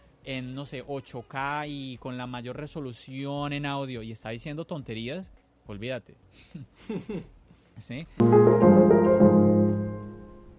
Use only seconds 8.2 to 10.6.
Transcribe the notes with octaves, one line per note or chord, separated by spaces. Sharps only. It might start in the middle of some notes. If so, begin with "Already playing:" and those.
Already playing: A#2 G#3
G#4
A#4
G2 F3 G#3 C5
C5
A#4
C5
G#2 F3 G#3 C5